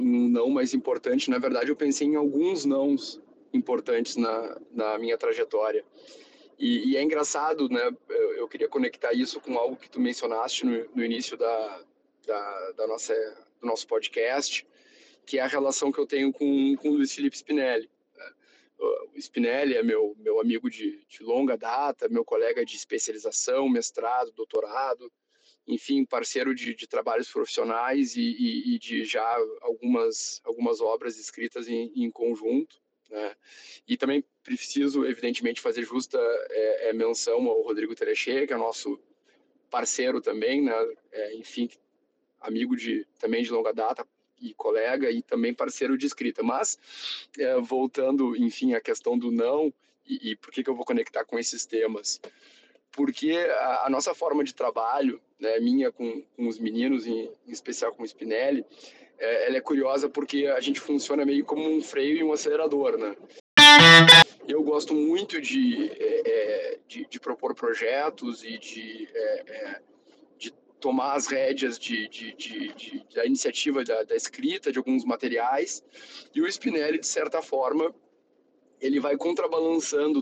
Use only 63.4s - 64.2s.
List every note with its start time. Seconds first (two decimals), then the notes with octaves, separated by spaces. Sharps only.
63.58 D4
63.80 E3
64.08 B4 G#5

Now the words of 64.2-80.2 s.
Eu gosto muito de, é, é de, de, propor projetos e de é, é tomar as rédeas de, de, de, de da iniciativa da, da, escrita de alguns materiais, e o Spinelli, de certa forma, ele vai contrabalançando